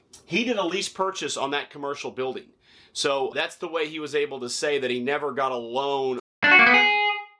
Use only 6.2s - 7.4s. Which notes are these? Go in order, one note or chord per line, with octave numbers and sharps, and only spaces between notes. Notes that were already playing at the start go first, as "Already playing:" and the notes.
D4
F#4
A#3
B3
G#4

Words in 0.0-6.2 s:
he did a lease purchase on that commercial building. So that's the way he was able to say that he never got a loan